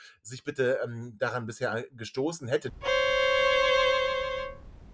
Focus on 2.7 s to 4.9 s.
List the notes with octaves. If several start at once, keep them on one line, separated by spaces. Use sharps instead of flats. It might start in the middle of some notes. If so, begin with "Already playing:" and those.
C5 C#5